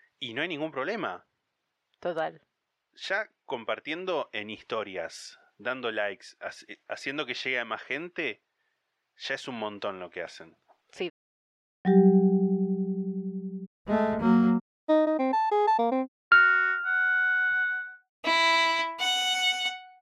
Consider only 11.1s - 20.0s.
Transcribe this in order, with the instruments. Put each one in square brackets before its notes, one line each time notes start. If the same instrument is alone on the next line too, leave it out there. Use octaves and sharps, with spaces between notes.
[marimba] F#3 G3 G4
[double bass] G#3 A3
F#3 A#3
[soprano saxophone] D#4
D#4
C4
A5
G#4
A5
A#3
C4
[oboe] F#4 [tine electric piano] F6
[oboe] F#5
[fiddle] E4
F#5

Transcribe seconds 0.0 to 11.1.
y no hay ningún problema. Total. Ya compartiendo en historias, dando likes, haci- haciendo que llegue a más gente, ya es un montón lo que hacen. Sí,